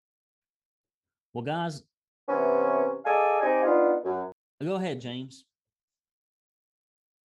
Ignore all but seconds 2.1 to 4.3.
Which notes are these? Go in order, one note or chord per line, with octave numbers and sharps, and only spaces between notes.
C3 E3 B3 C#4
G#4 A4 D5 D#5 F5 G#5
C4 D#4 G4 D5 G5 G#5
B3 D4 D#4 F4
F#2